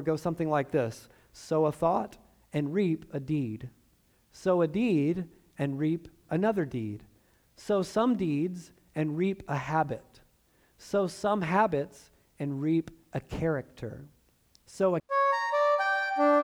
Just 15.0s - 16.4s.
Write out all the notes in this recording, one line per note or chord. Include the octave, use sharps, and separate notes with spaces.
C#5
A#5
D5
G5
D4